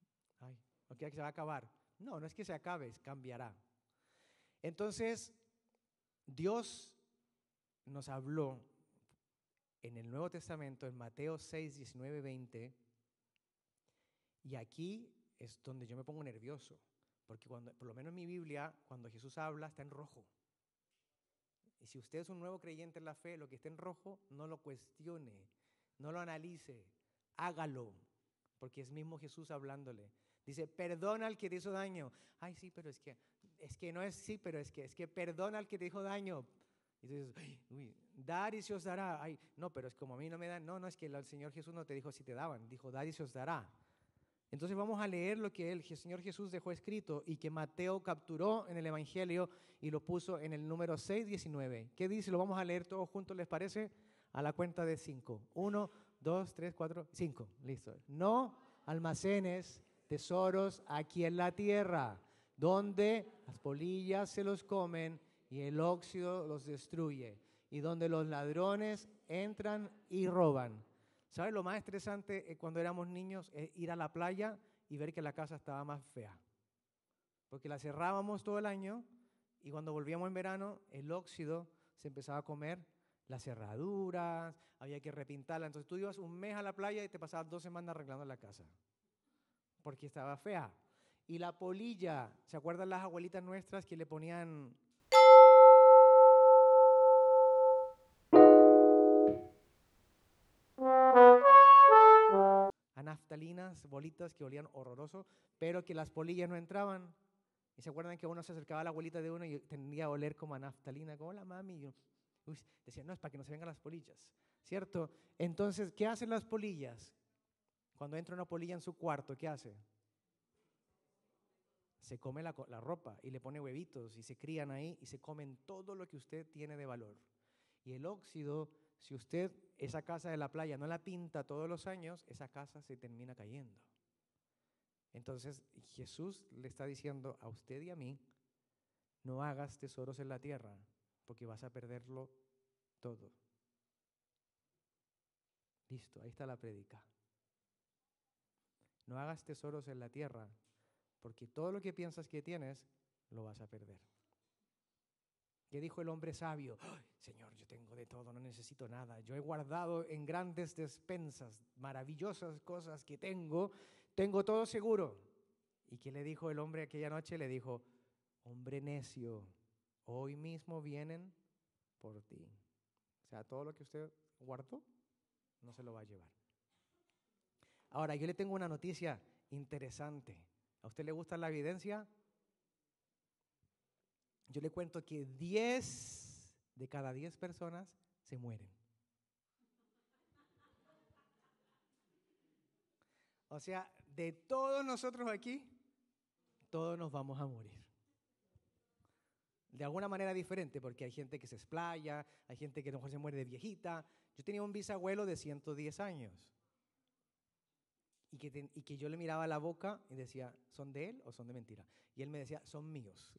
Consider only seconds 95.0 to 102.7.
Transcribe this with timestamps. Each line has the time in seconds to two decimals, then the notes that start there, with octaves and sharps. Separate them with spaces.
95.12 C5 A5 E6
98.33 D#4 F4 G#4 B4 D#5 F#5
100.80 C4
101.13 B3
101.44 C#5
101.90 A4
102.32 G3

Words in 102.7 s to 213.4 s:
a bolitas que olían horroroso, pero que las polillas no entraban? Y se acuerdan que uno se acercaba a la abuelita de uno y tendía a oler como a naftalina, como la mami. Y uy, decía, no, es para que no se vengan las polillas, ¿cierto? Entonces, ¿qué hacen las polillas? Cuando entra una polilla en su cuarto, ¿qué hace? Se come la ropa y le pone huevitos y se crían ahí y se comen todo lo que usted tiene de valor. Y el óxido, si usted esa casa de la playa no la pinta todos los años, esa casa se termina cayendo. Entonces Jesús le está diciendo a usted y a mí, no hagas tesoros en la tierra, porque vas a perderlo todo. Listo, ahí está la prédica. No hagas tesoros en la tierra, porque todo lo que piensas que tienes, lo vas a perder. ¿Qué dijo el hombre sabio? Señor, yo tengo de todo, no necesito nada. Yo he guardado en grandes despensas maravillosas cosas que tengo tengo todo seguro. ¿Y qué le dijo el hombre aquella noche? Le dijo, hombre necio, hoy mismo vienen por ti. O sea, todo lo que usted guardó, no se lo va a llevar. Ahora, yo le tengo una noticia interesante. ¿A usted le gusta la evidencia? Yo le cuento que 10 de cada 10 personas se mueren. O sea, de todos nosotros aquí, todos nos vamos a morir. De alguna manera diferente, porque hay gente que se explaya, hay gente que a se muere de viejita. Yo tenía un bisabuelo de 110 años y que, y que yo le miraba la boca y decía, ¿son de él o son de mentira? Y él me decía, son míos.